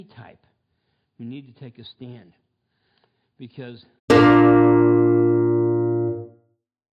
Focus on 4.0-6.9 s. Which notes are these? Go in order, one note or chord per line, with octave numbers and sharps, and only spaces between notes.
A#2 A#3 D4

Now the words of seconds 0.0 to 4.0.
type. We need to take a stand. Because,